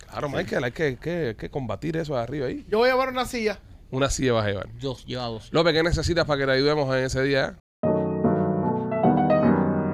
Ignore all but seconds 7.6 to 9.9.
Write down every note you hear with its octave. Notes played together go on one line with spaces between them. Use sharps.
F#2 D#3 F#3 A3 D#5
G2 D#3 F#3 A3
B2 A3
E5
E2 D#3 G3 B3 F#5
F#5
D#5
F#2 D#3 G3 B3